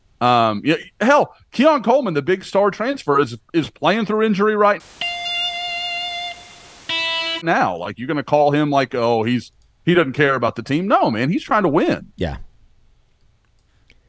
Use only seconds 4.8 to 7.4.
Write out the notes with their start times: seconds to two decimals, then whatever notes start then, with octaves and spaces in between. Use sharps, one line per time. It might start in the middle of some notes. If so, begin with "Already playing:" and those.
5.02 F5
6.90 E4